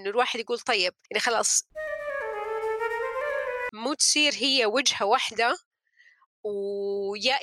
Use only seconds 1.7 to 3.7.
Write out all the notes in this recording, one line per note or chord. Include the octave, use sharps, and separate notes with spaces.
D#5
D5
D5
C#5
A4
G#4
A4
A4
A#4
A#4
C5
C5
D5
C#5
C5
B4